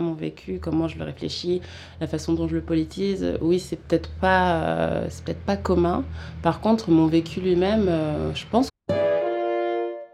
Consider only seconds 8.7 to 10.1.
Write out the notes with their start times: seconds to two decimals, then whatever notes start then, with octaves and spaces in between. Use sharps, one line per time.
8.89 E3 G#4 D5
9.22 F4 A#4